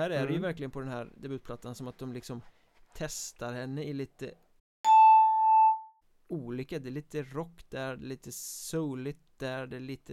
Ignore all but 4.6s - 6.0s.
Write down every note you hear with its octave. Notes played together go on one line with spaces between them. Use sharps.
A5